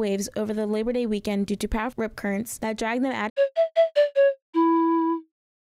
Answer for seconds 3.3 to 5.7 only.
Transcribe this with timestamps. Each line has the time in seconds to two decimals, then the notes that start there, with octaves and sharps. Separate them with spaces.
3.37 C#5
3.56 E5
3.76 E5
3.96 D5
4.16 C#5
4.54 E4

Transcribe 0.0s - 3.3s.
waves over the Labor Day weekend due to powerful rip currents that dragged them out